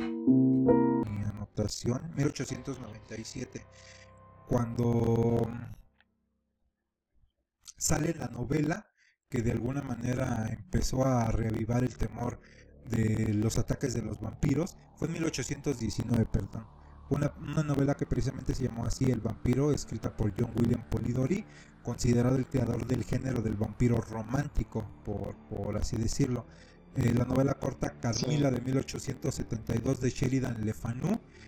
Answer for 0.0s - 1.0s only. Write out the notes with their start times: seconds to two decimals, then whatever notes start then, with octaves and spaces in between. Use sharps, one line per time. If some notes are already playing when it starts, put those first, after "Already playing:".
Already playing: A#3 E4 A#4
0.27 C3
0.66 A#3 E4 A#4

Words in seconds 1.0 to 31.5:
anotación, 1897, cuando sale la novela que de alguna manera empezó a reavivar el temor de los ataques de los vampiros, fue en 1819, perdón. Una, una, novela que precisamente se llamó así El vampiro, escrita por John William Polidori, considerado el creador del género del vampiro romántico, por, por así decirlo. Eh, la novela corta Carmila de 1872 de Sheridan Le Fanu